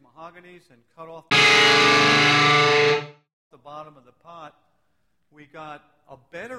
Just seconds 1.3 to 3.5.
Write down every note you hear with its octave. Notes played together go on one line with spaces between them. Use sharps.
D3 G#4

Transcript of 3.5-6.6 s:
the bottom of the pot, we got a better